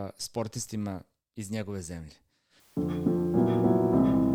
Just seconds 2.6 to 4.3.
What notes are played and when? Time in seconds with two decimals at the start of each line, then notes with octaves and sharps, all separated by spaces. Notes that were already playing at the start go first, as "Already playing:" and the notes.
2.77 F2 D3 F3
3.06 F2 D3 F3
3.34 A#2 F#3 B3 E4
3.63 A#2 F#3 B3 E4
3.93 C2 C3 E3 G#3 C4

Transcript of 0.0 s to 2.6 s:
sportistima iz njegove zemlje.